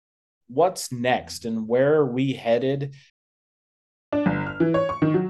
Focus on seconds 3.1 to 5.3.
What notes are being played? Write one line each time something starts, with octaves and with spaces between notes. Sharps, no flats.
D4
G1
F6
E3
C#5
C#6
D#3
F#3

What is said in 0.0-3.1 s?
What's next, and where are we headed,